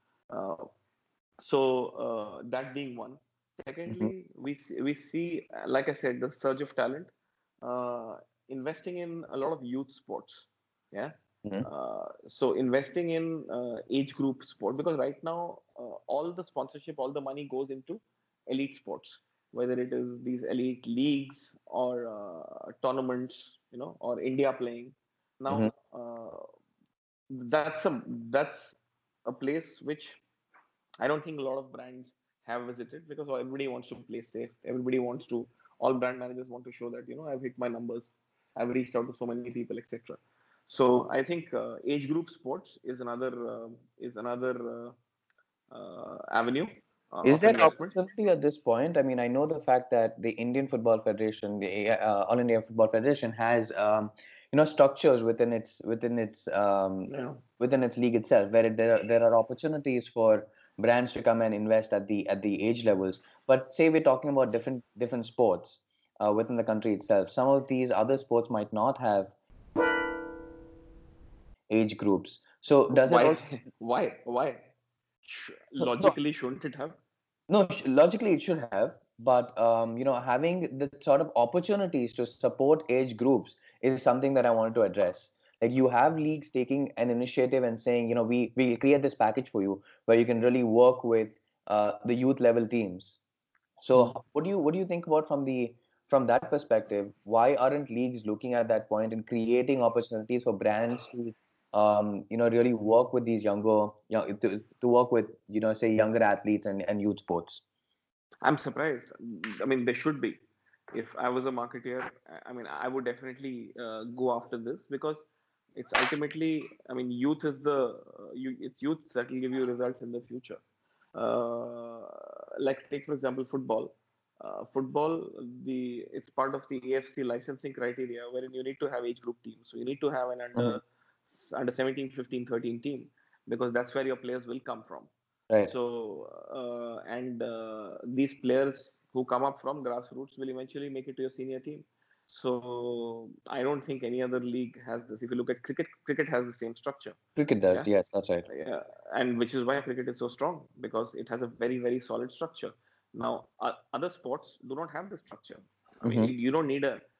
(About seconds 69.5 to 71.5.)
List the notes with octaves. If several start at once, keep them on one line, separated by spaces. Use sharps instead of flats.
D4 E4 A#4 B4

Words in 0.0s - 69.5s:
Uh, so uh, that being one secondly we see, we see uh, like i said the surge of talent uh, investing in a lot of youth sports yeah Mhm. uh, so investing in uh, age group sport because right now uh, all the sponsorship all the money goes into elite sports whether it is these elite leagues or uh, tournaments you know or india playing now Mhm. That's a that's a place which I don't think a lot of brands have visited because everybody wants to play safe. Everybody wants to. All brand managers want to show that you know I've hit my numbers, I've reached out to so many people, etc. So I think uh, age group sports is another uh, is another uh, uh, avenue uh, Is there opportunity at this point? I mean, I know the fact that the Indian Football Federation, the uh, All India Football Federation, has um, you know structures within its within its um, Yeah. within its league itself, where it, there are, there are opportunities for brands to come and invest at the at the age levels. But say we're talking about different different sports uh, within the country itself. Some of these other sports might not have